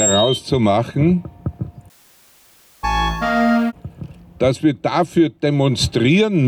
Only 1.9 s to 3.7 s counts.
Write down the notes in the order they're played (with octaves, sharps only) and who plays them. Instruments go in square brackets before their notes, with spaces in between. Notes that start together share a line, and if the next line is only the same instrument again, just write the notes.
[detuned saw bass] A1 [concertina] G#5 A5 C#6
[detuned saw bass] A#3 [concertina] D#5 F5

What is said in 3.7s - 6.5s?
dass wir dafür demonstrieren